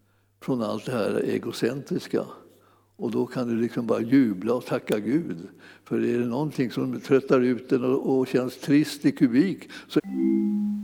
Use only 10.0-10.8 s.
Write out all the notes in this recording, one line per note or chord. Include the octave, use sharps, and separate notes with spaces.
G3
C4
E4
G#3